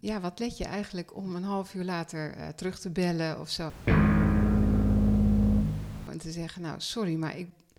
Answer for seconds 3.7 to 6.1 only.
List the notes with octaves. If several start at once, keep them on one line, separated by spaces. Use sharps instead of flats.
G#1 F2 A2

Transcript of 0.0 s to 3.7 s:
Ja, wat let je eigenlijk om een half uur later eh, terug te bellen of zo.